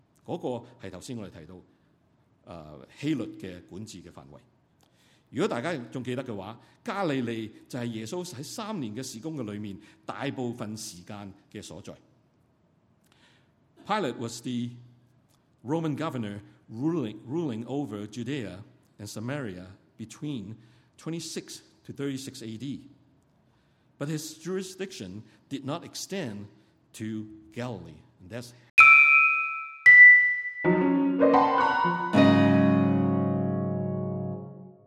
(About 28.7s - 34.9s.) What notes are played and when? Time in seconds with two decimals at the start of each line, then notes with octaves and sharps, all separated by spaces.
28.78 E6 D7 D#7
29.86 B6
30.64 F3 F#3 D#4
30.81 C#4
31.18 A#3 C#4 B4 C5 D5 D#5
31.33 F#5 G5 A5 B5 C6
31.58 A#5 B5 C#6 F#6
31.84 F3
32.13 G#2 C#3 F#3 D#5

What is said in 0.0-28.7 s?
嗰、那個係頭先我哋提到誒、希律嘅管治嘅範圍。如果大家仲記得嘅話，加利利就係耶穌喺三年嘅事工嘅裏面大部分時間嘅所在。Pilate was the Roman governor ruling, ruling over Judea and Samaria between 26 to 36 AD. But his jurisdiction did not extend to Galilee, and that's